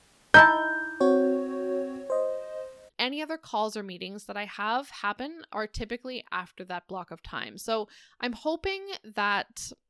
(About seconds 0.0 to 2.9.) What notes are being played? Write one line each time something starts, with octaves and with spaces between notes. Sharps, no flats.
D#4 E4 A5 G6
C4 F#4 C#5
C5 D#5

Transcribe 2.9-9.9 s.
Any other calls or meetings that I have happen are typically after that block of time. So I'm hoping that